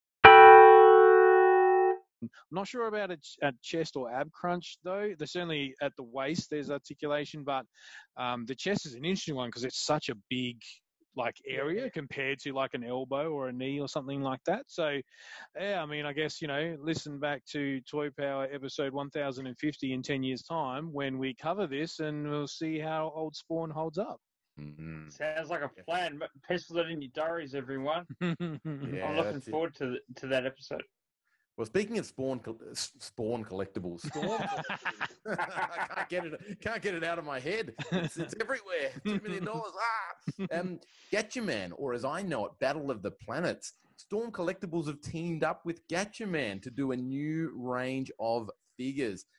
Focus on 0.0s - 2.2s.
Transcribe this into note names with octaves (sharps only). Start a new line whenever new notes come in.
F#4 A4 G5 B5